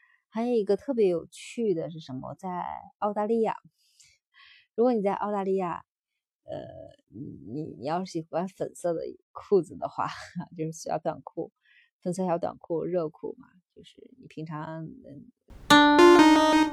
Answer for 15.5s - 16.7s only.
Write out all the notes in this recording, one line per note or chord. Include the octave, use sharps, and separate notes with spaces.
D4
F4
D#4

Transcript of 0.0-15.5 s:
还有一个特别有趣的是什么？在澳大利亚，如果你在澳大利亚，呃，你你要是喜欢粉色的裤子的话，就是小短裤，粉色小短裤、热裤嘛，就是你平常嗯。